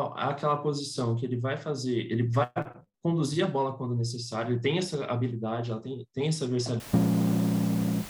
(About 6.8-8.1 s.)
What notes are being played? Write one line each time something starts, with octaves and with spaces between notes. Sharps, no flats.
A#2 F3 G#3 C#4